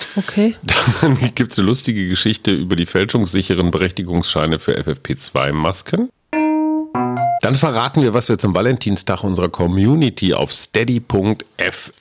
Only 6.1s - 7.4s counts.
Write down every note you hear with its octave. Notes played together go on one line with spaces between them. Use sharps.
D#4
B2
F5